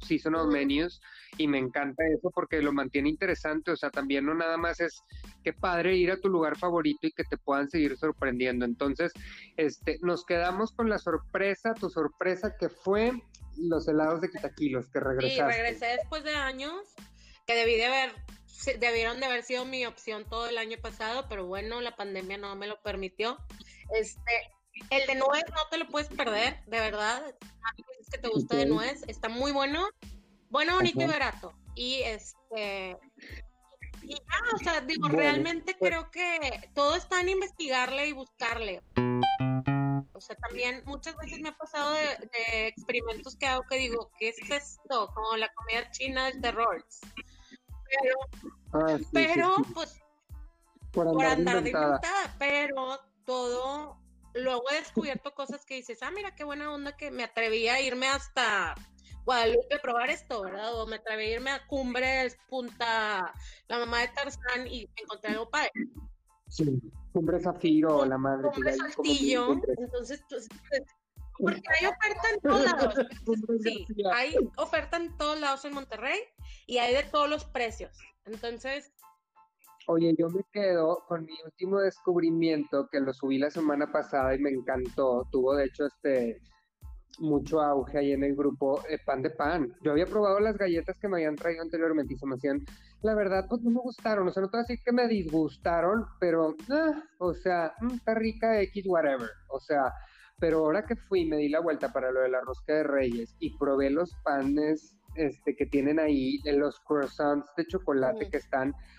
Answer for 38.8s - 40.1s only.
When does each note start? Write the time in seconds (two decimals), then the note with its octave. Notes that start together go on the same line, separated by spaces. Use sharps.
38.98 B2
39.23 G5
39.40 C3
39.67 C#3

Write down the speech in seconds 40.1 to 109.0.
O sea, también muchas veces me ha pasado de, experimentos que hago que digo, ¿qué es esto? Como la comida china del terror pero, ah, pues, por andar, de inventada, pero todo, luego he descubierto cosas que dices, ah, mira qué buena onda que me atreví a irme hasta Guadalupe a probar esto, ¿verdad? O me atreví a irme a Cumbres, Punta, la mamá de Tarzán y encontré algo padre. Sí, Cumbre Zafiro, la madre. Cumbre Saltillo, entonces, pues, porque hay oferta en todos lados. Sí, hay oferta en todos lados en Monterrey y hay de todos los precios. Entonces. Oye, yo me quedo con mi último descubrimiento que lo subí la semana pasada y me encantó. Tuvo de hecho este mucho auge ahí en el grupo eh, pan de pan. Yo había probado las galletas que me habían traído anteriormente y se me hacían, la verdad, pues no me gustaron. O sea, no te voy a decir que me disgustaron, pero, ah, o sea, mm, está rica X, whatever. O sea, pero ahora que fui, me di la vuelta para lo de la rosca de reyes y probé los panes este, que tienen ahí, los croissants de chocolate que están